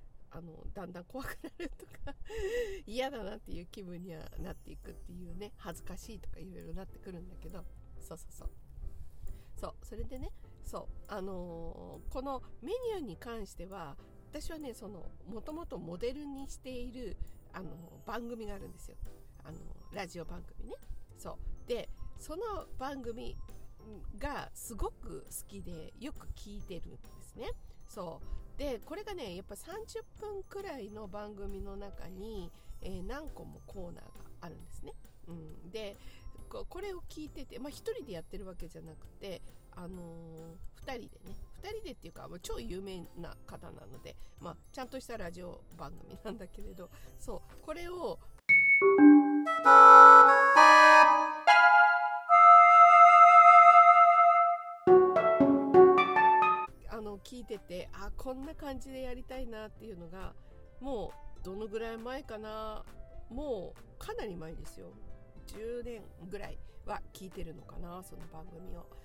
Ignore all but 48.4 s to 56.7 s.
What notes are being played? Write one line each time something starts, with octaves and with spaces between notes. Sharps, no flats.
C#7
G4
D4
E5
C#4 A4 B4
C#5
D#4 D5 G#5 B5
F5 G#5 B5 F6
F5 D#6 E6
F#4
E5
C#4
F#4
D6
A5
D#6